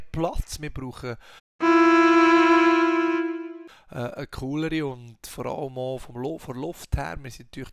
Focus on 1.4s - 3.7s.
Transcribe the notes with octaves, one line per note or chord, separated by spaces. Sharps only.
E4 F4